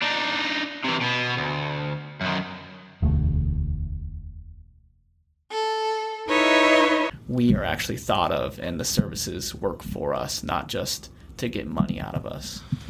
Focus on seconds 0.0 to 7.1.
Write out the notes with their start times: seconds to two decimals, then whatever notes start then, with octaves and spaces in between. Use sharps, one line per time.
0.02 D4 D#4
0.84 C3 E3
1.01 B2 B3
1.37 D2
2.21 F#2 D#3
3.02 E1 D2 A3
5.52 A4
6.29 D#4 E4 B4 C#5 D#5 E5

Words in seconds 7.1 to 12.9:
we are actually thought of and the services work for us, not just to get money out of us.